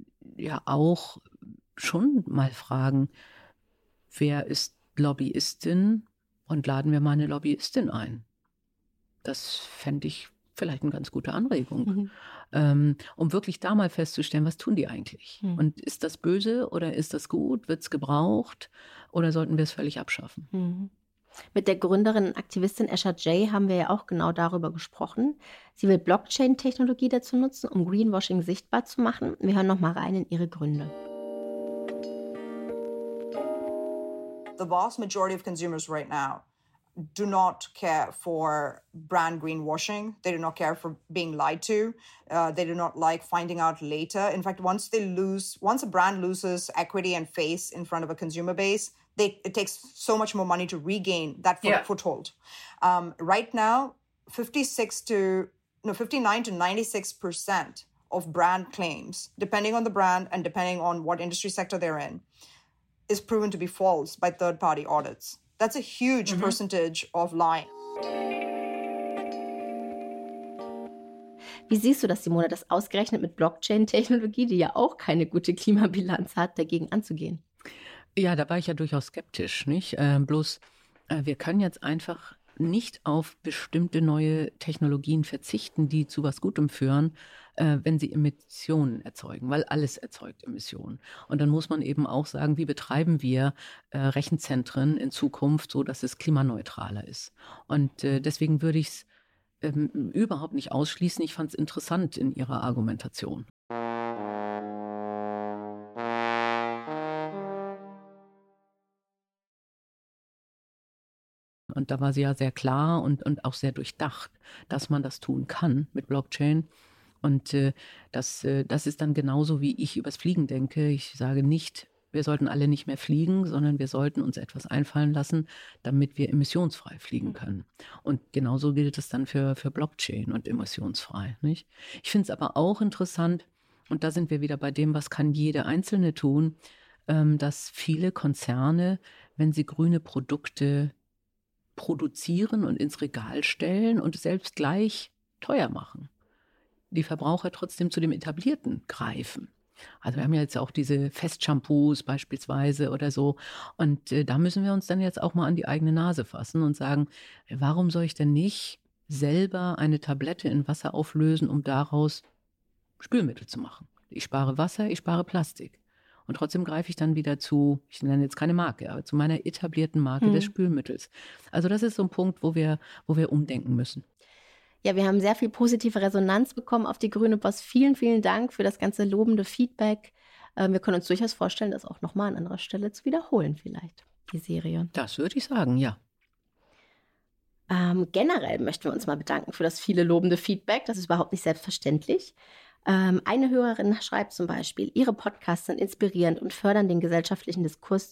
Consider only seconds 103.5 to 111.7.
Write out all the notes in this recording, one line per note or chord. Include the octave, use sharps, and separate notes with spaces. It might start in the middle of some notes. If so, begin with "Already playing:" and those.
A#2
G#2
G#2
A#2
D#3
G3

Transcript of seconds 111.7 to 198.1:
Und da war sie ja sehr klar und, und auch sehr durchdacht, dass man das tun kann mit Blockchain. Und äh, das, äh, das ist dann genauso, wie ich übers Fliegen denke. Ich sage nicht, wir sollten alle nicht mehr fliegen, sondern wir sollten uns etwas einfallen lassen, damit wir emissionsfrei fliegen können. Und genauso gilt es dann für, für Blockchain und emissionsfrei. Nicht? Ich finde es aber auch interessant, und da sind wir wieder bei dem, was kann jede Einzelne tun, dass viele Konzerne, wenn sie grüne Produkte produzieren und ins Regal stellen und selbst gleich teuer machen, die Verbraucher trotzdem zu dem Etablierten greifen. Also wir haben ja jetzt auch diese Festshampoos beispielsweise oder so. Und äh, da müssen wir uns dann jetzt auch mal an die eigene Nase fassen und sagen, warum soll ich denn nicht selber eine Tablette in Wasser auflösen, um daraus Spülmittel zu machen? Ich spare Wasser, ich spare Plastik. Und trotzdem greife ich dann wieder zu, ich nenne jetzt keine Marke, aber zu meiner etablierten Marke hm. des Spülmittels. Also das ist so ein Punkt, wo wir, wo wir umdenken müssen. Ja, wir haben sehr viel positive Resonanz bekommen auf die Grüne Boss. Vielen, vielen Dank für das ganze lobende Feedback. Ähm, wir können uns durchaus vorstellen, das auch nochmal an anderer Stelle zu wiederholen, vielleicht, die Serie. Das würde ich sagen, ja. Ähm, generell möchten wir uns mal bedanken für das viele lobende Feedback. Das ist überhaupt nicht selbstverständlich. Ähm, eine Hörerin schreibt zum Beispiel, ihre Podcasts sind inspirierend und fördern den gesellschaftlichen Diskurs